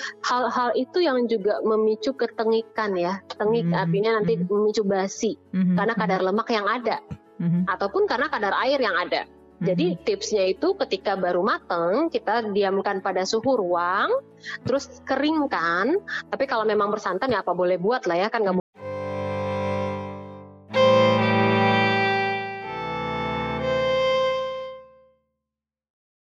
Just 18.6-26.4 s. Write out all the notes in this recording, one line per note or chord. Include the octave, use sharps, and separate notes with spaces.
G2 D3 G3 C5
A2 E3 G3 C5
G4
D2 C3 E3 A4
C5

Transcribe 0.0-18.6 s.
hal-hal itu yang juga memicu ketengikan ya. Tengik Hmm, artinya nanti hmm. memicu basi Mhm, karena kadar lemak yang ada mhm, ataupun karena kadar air yang ada. Jadi tipsnya itu ketika baru mateng kita diamkan pada suhu ruang, terus keringkan. Tapi kalau memang bersantan ya apa boleh buat lah ya kan nggak Hmm.